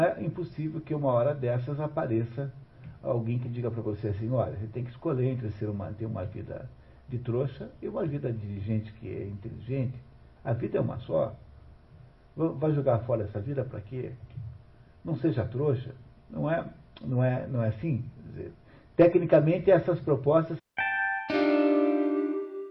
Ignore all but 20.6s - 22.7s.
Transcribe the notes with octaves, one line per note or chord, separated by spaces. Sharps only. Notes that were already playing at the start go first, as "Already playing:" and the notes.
G5 A5
D4 D#4 F4 G4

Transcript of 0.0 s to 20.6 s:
é impossível que uma hora dessas apareça alguém que diga para você assim, olha, você tem que escolher entre ser uma, ter uma vida de trouxa e uma vida de gente que é inteligente. A vida é uma só. Vai jogar fora essa vida para quê? Não seja trouxa. Não é, não é, não é assim? Dizer, tecnicamente, essas propostas